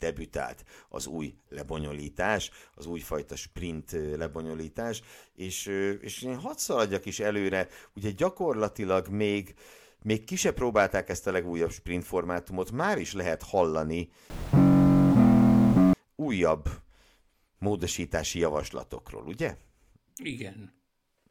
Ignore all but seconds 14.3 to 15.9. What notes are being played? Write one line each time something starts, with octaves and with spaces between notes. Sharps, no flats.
C#3 F#3 C#4
B2 G#3 B3
F#3 C#4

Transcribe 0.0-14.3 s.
debütált az új lebonyolítás, az újfajta sprint lebonyolítás, és, és én hadd szaladjak is előre, ugye gyakorlatilag még még ki se próbálták ezt a legújabb sprint formátumot, már is lehet hallani